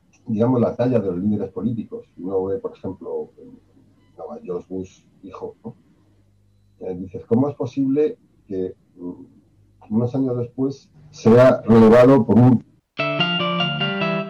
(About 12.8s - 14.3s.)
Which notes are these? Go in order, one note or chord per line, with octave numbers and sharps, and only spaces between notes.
D3 E5
F3 F5
F3 D5
D2 F5
G3 F5
E3 E5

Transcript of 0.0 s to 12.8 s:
digamos, la talla de los líderes políticos, uno ve, por ejemplo, George Bush, hijo, ¿no? Eh, dices, ¿cómo es posible que mm, unos años después sea relevado por un,